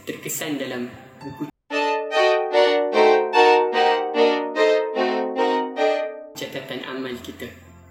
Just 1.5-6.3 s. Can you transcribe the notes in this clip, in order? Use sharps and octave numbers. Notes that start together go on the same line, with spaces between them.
D4 A4 D#5 A5
F#4 A4 D#5 G5
D4 F#4 A#4 D5 F#5
A3 D#4 F#4 C5 G5
D#4 F#4 A#4 F#5 A5
A#3 D#4 G4 C5 F#5
A#3 D4 F#4 A#4 D#5
D#4 A4 C5 D#5
A3 C4 D#4 F#4
C4 D#4 F#4 A#4 F#5
D4 A4 D#5 G5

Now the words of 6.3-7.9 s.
catatan amal kita.